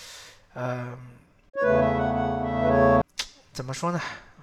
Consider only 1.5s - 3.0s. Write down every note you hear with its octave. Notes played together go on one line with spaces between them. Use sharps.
C#5
E2 C#3 A3 B4
C#5
E5
F#5
F#5
E5
B4
C#5